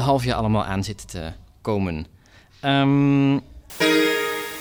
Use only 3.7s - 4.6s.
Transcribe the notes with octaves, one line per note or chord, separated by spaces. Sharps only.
D#4 G#4 A#4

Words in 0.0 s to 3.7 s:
half jaar allemaal aan zitten te komen. Um,